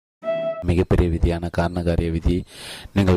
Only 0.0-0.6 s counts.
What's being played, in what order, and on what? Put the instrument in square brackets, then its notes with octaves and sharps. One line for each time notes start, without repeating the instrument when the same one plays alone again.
[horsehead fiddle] E5